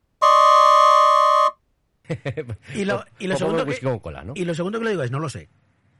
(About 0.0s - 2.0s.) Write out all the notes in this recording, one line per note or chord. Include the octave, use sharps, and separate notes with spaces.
D5 D#5 C6 C#6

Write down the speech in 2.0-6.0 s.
Y lo, y lo segundo que, con cola, ¿no? y lo segundo que le digo es, no lo sé.